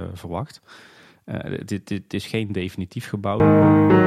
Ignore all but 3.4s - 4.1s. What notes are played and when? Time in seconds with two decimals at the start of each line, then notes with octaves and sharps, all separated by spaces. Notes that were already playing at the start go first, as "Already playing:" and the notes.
Already playing: G#2 D#3 A#3
3.62 D#3
3.90 F#3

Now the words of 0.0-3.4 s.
verwacht. dit, dit is geen definitief gebouw.